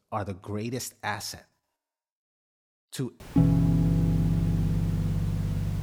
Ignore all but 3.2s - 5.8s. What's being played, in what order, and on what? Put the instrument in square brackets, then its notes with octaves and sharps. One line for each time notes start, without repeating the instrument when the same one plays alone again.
[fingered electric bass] G1 B2 E3 C#4